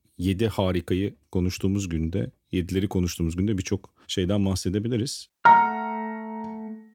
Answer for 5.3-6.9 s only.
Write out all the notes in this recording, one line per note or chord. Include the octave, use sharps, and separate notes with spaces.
A3 F#5 A#5 F6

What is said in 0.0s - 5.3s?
7 harikayı konuştuğumuz günde, 7'leri konuştuğumuz günde birçok şeyden bahsedebiliriz.